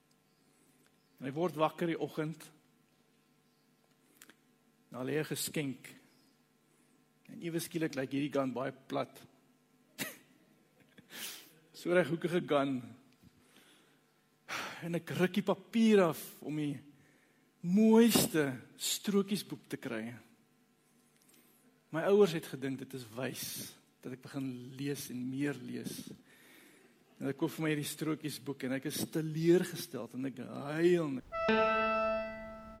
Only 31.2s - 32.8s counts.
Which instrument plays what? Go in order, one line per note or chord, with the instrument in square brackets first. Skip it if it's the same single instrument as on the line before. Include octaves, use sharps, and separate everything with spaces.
[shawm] E5
[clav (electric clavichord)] A3